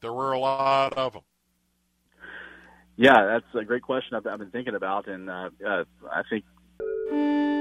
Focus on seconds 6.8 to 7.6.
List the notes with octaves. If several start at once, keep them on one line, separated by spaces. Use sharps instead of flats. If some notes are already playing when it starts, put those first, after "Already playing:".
Already playing: G4 A4
D4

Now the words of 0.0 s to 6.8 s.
There were a lot of them. Yeah, that's a great question I've, I've been thinking about, and uh, uh, I think